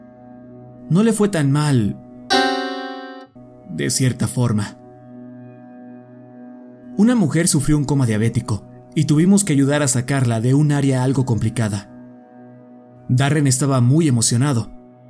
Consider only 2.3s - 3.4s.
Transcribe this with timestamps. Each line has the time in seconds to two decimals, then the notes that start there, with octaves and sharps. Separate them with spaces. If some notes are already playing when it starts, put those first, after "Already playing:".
2.31 C4 C#4 F#4 G4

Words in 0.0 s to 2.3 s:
No le fue tan mal,